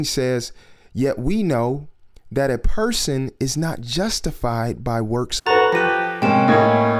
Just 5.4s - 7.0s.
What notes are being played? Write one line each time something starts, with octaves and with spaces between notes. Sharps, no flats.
F#4 A4 B4 A#5 A6
F3 G4 F#6 A#6 D#7
C3 G#3 A#3 C#4 G5 E7
A2 A#3 E4 D#5 G#6